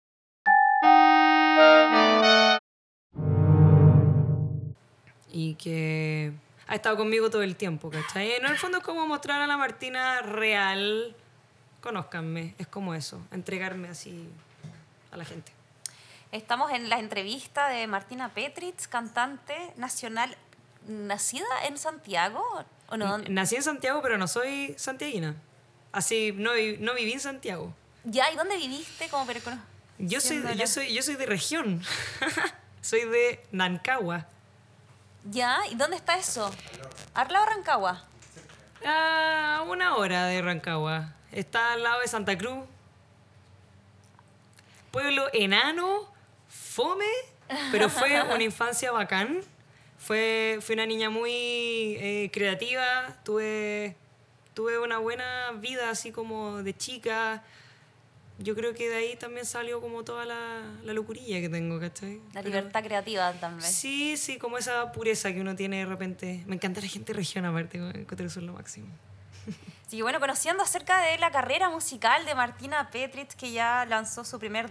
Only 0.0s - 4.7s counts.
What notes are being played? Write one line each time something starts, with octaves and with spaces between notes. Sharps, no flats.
G5 G#5 A6
D#4 F#5 G5
A#3 A#4 D#5 F5
A3 B3 D5
A4 D#5 F#5
G2 B2 D3 D#3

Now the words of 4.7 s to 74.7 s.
y que ha estado conmigo todo el tiempo, ¿cachai? En el fondo es como mostrar a la Martina real, conózcanme, es como eso, entregarme así a la gente. Estamos en la entrevista de Martina Petritz, cantante nacional, nacida en Santiago, ¿o no? Nací en Santiago, pero no soy santiaguina. Así, no, no viví en Santiago. Ya, ¿y dónde viviste? Como Yo soy, yo soy, yo soy de región. soy de Nancagua. Ya, ¿y dónde está eso? ¿Arla o Rancagua? A una hora de Rancagua. Está al lado de Santa Cruz. Pueblo enano, fome, pero fue una infancia bacán. Fue, fui una niña muy eh, creativa. Tuve, tuve una buena vida así como de chica. Yo creo que de ahí también salió como toda la, la locurilla que tengo, ¿cachai? La Pero- libertad creativa también. Sí, sí, como esa pureza que uno tiene de repente. Me encanta la gente de región, aparte, encuentro eso es lo máximo. Que bueno, conociendo acerca de la carrera musical de Martina Petritz, que ya lanzó su primer